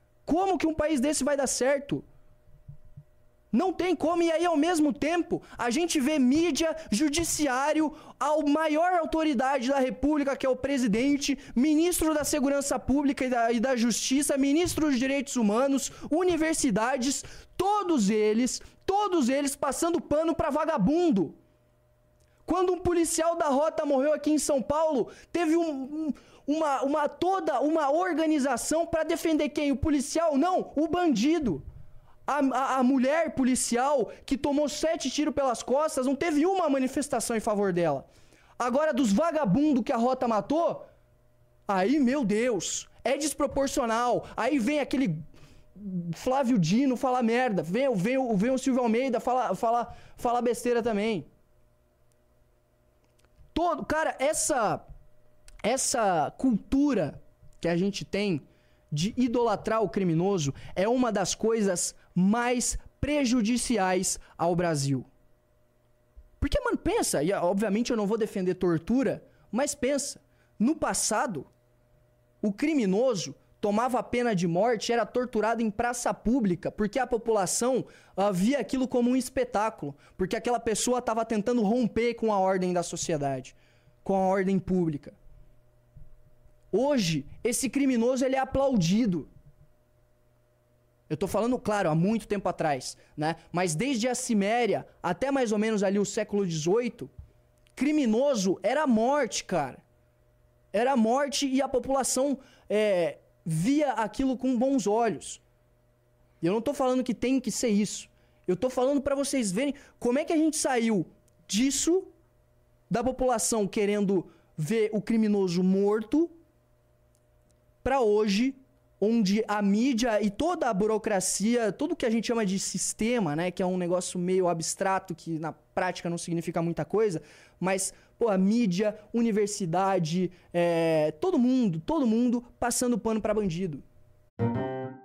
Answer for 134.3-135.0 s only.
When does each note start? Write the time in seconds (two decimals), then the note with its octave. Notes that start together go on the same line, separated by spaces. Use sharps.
134.39 A#2
134.54 C3